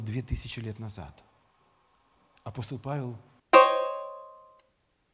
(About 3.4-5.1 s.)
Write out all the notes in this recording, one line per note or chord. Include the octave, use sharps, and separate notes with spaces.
C5 C#5 D#5 G5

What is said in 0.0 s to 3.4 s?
две тысячи лет назад. Апостол Павел